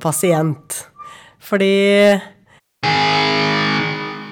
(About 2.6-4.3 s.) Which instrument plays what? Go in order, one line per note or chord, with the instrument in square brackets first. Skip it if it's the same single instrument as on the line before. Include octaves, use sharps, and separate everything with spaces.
[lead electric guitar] D#3 G#4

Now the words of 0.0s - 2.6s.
pasient. Fordi